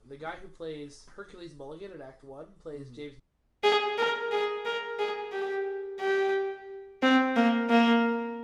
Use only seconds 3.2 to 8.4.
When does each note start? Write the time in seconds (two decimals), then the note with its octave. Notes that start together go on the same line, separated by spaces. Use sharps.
3.63 G#4
3.98 A#4
4.32 G#4
4.65 A#4
4.99 G#4
5.32 G4
6.01 G4
7.02 C4
7.36 A#3
7.70 A#3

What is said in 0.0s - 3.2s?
the guy who plays Hercules Mulligan in Act One plays James